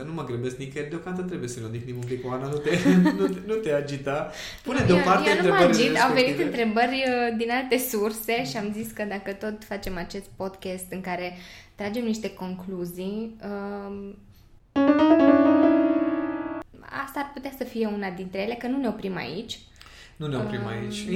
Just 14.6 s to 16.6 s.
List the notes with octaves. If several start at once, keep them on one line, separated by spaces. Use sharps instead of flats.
C#4
D4
D#4
E4
C#4
D4
D#4
E4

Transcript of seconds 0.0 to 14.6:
Nu mă grăbesc nicăieri, deocamdată trebuie să ne odihnim un pic cu Ana, nu te, nu, te, nu te agita. Pune Eu- deoparte eu nu mă întrebările agit, au venit respective. întrebări uh, din alte surse și am zis că dacă tot facem acest podcast în care tragem niște concluzii, um,